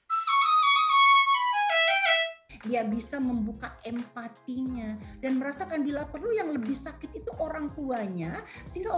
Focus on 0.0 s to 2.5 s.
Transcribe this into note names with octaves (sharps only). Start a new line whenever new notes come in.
E6
C#6
E6
D#6
C#6
D#6
C#6
C#6
B5
G#5
E5
G5
G5
E5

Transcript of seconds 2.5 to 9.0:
dia bisa membuka empatinya dan merasakan bila perlu yang lebih sakit itu orang tuanya sehingga